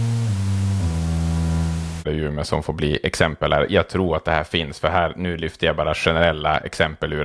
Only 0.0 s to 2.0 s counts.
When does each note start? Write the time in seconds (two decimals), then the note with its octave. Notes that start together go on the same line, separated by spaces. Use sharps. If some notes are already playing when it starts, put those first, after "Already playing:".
Already playing: A#2
0.29 G2
0.81 E2